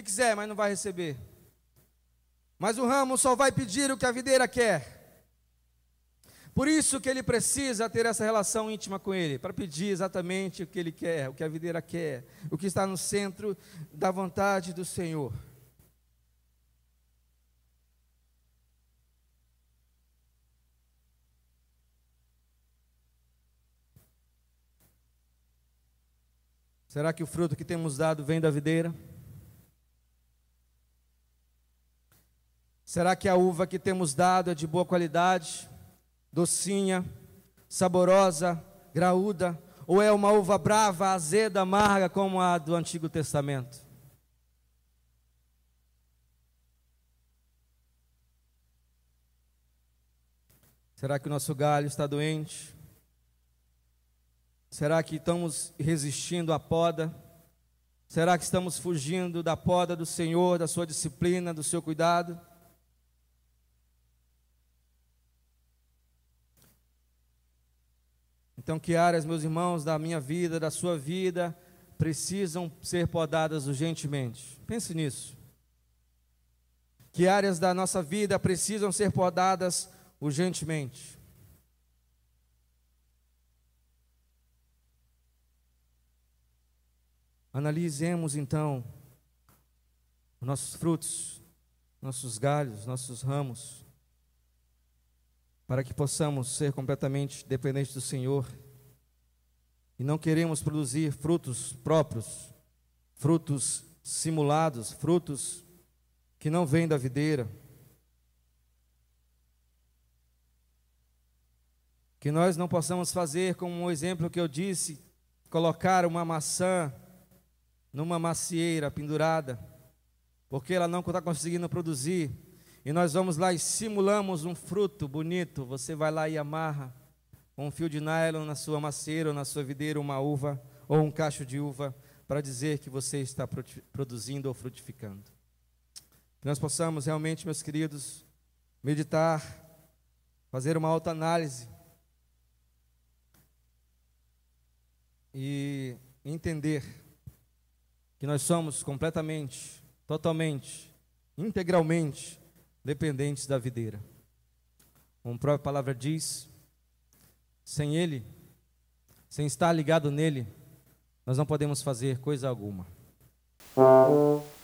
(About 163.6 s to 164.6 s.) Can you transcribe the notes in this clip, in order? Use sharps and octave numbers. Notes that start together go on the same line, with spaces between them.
C3
D3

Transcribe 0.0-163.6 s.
quiser, mas não vai receber. Mas o ramo só vai pedir o que a videira quer. Por isso que ele precisa ter essa relação íntima com ele, para pedir exatamente o que ele quer, o que a videira quer, o que está no centro da vontade do Senhor. Será que o fruto que temos dado vem da videira? Será que a uva que temos dado é de boa qualidade? Docinha, saborosa, graúda, ou é uma uva brava, azeda, amarga, como a do Antigo Testamento? Será que o nosso galho está doente? Será que estamos resistindo à poda? Será que estamos fugindo da poda do Senhor, da sua disciplina, do seu cuidado? Então, que áreas, meus irmãos, da minha vida, da sua vida, precisam ser podadas urgentemente? Pense nisso. Que áreas da nossa vida precisam ser podadas urgentemente? Analisemos então nossos frutos, nossos galhos, nossos ramos para que possamos ser completamente dependentes do Senhor e não queremos produzir frutos próprios, frutos simulados, frutos que não vêm da videira. Que nós não possamos fazer como o exemplo que eu disse, colocar uma maçã numa macieira pendurada, porque ela não está conseguindo produzir e nós vamos lá e simulamos um fruto bonito. Você vai lá e amarra um fio de nylon na sua macieira ou na sua videira uma uva ou um cacho de uva para dizer que você está produzindo ou frutificando. Que nós possamos realmente, meus queridos, meditar, fazer uma autoanálise e entender que nós somos completamente, totalmente, integralmente dependentes da videira. Como a própria palavra diz, sem Ele, sem estar ligado nele, nós não podemos fazer coisa alguma.